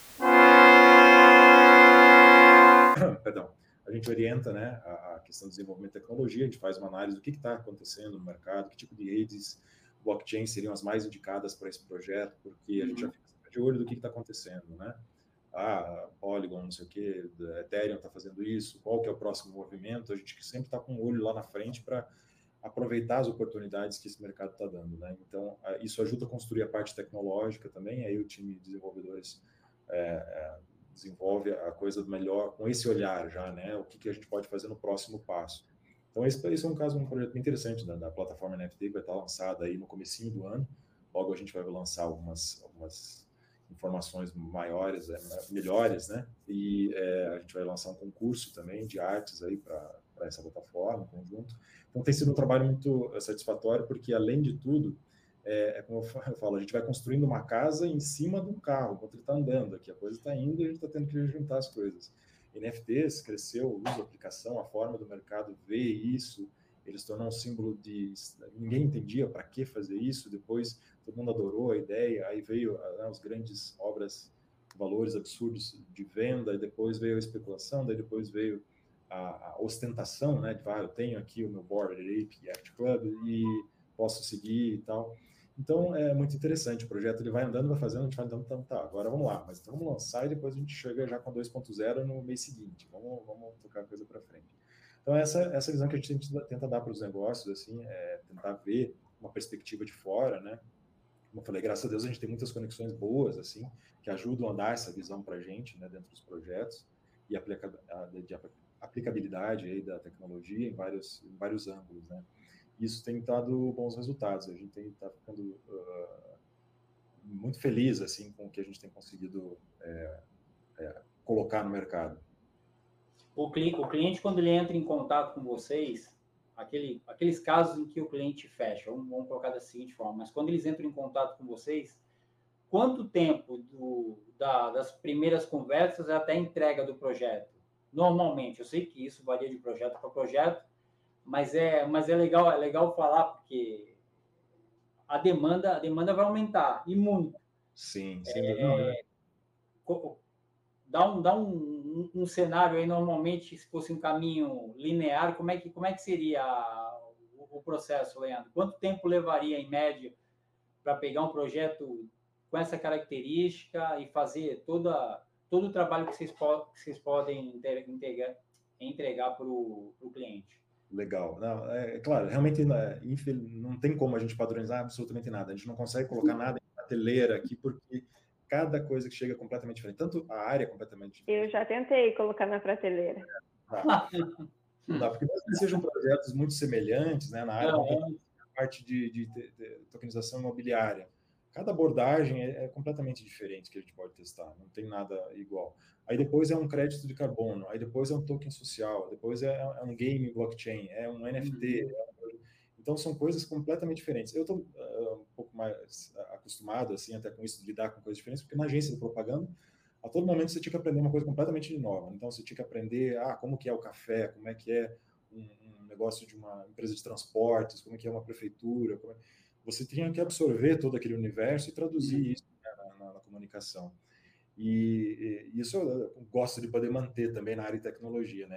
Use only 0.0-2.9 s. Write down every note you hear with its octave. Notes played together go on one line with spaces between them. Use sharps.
B3 C#4 F4 C5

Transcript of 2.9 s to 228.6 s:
perdão, a gente orienta né, a, a, questão do desenvolvimento de tecnologia, a gente faz uma análise do que está acontecendo no mercado, que tipo de redes blockchain seriam as mais indicadas para esse projeto, porque a gente já uhum. fica de olho do que está acontecendo, né? ah, Polygon, não sei o que, Ethereum está fazendo isso, qual que é o próximo movimento, a gente sempre está com o olho lá na frente para aproveitar as oportunidades que esse mercado está dando, né? Então, isso ajuda a construir a parte tecnológica também, aí o time de desenvolvedores é, é, desenvolve a coisa melhor com esse olhar já, né? O que, que a gente pode fazer no próximo passo. Então, esse, esse é um caso, um projeto bem interessante da, da plataforma NFT, que vai estar lançada aí no comecinho do ano, logo a gente vai lançar algumas, algumas informações maiores, é, melhores, né? E é, a gente vai lançar um concurso também de artes aí para essa plataforma, conjunto. Então tem sido um trabalho muito satisfatório, porque além de tudo, é, é como eu falo, a gente vai construindo uma casa em cima de um carro, enquanto ele está andando aqui, a coisa está indo e a gente está tendo que juntar as coisas. NFTs cresceu, o uso da aplicação, a forma do mercado ver isso, eles tornam um símbolo de. Ninguém entendia para que fazer isso, depois todo mundo adorou a ideia, aí veio né, as grandes obras, valores absurdos de venda, e depois veio a especulação, daí depois veio a, a ostentação, né? De, ah, eu tenho aqui o meu Board Ape Yacht Club e posso seguir e tal. Então é muito interessante o projeto, ele vai andando, vai fazendo, a gente vai andando, então tá, agora vamos lá, mas então vamos lançar e depois a gente chega já com 2.0 no mês seguinte, vamos, vamos tocar a coisa para frente. Então, essa, essa visão que a gente tenta dar para os negócios, assim, é tentar ver uma perspectiva de fora, né? Como eu falei, graças a Deus a gente tem muitas conexões boas, assim, que ajudam a dar essa visão para a gente, né, dentro dos projetos e aplica, de aplicabilidade aí da tecnologia em vários, em vários ângulos, né? Isso tem dado bons resultados. A gente tem tá ficando uh, muito feliz assim com o que a gente tem conseguido é, é, colocar no mercado o cliente, o cliente, quando ele entra em contato com vocês, aquele, aqueles casos em que o cliente fecha, vamos, vamos colocar da seguinte forma, mas quando eles entram em contato com vocês, quanto tempo do, da, das primeiras conversas até a entrega do projeto? Normalmente, eu sei que isso varia de projeto para projeto, mas é, mas é legal, é legal falar porque a demanda, a demanda vai aumentar e muito. Sim, sim. É, dá um, dá um, um, cenário aí, normalmente, se fosse um caminho linear, como é que, como é que seria o, o processo, Leandro? Quanto tempo levaria, em média, para pegar um projeto com essa característica e fazer toda, todo o trabalho que vocês, po que vocês podem entregar, entregar para o cliente? Legal. Não, é, é claro, realmente né, não tem como a gente padronizar absolutamente nada. A gente não consegue colocar nada em prateleira aqui, porque cada coisa que chega é completamente diferente, tanto a área é completamente diferente. Eu já tentei colocar na prateleira. Tá. Não porque sejam projetos muito semelhantes, né, na área, não, parte de, de, de, tokenização imobiliária. Cada abordagem é, é, completamente diferente que a gente pode testar, não tem nada igual. Aí depois é um crédito de carbono, aí depois é um token social, depois é, é um game blockchain, é um NFT, uhum. é então, são coisas completamente diferentes. Eu estou uh, um pouco mais acostumado, assim, até com isso, de lidar com coisas diferentes, porque na agência de propaganda, a todo momento você tinha que aprender uma coisa completamente nova. Então, você tinha que aprender, ah, como que é o café, como é que é um, um negócio de uma empresa de transportes, como é que é uma prefeitura. É... Você tinha que absorver todo aquele universo e traduzir uhum. isso né, na, na, na comunicação. E, e, isso eu gosto de poder manter também na área de tecnologia, né?